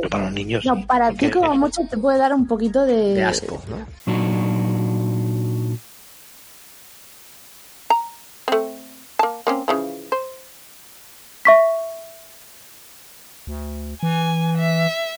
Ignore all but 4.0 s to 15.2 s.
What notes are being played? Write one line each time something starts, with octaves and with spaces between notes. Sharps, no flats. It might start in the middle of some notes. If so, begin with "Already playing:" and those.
A#2 F#3 D4 D#4 F#4
A#5
A3 C4
A#3 A5
A#3 C4 C#4
C#3 E3 F3
C5
E5 C#6 B6
D2
E3 G#5
E5